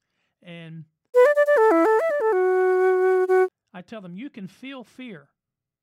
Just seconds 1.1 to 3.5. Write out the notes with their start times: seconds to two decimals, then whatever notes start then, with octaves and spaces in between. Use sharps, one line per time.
1.15 B4
1.26 D5
1.36 D5
1.47 D5
1.57 A4
1.71 E4
1.85 A4
2.00 E5
2.11 D5
2.21 A4
2.33 F#4
3.28 F#4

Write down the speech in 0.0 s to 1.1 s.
and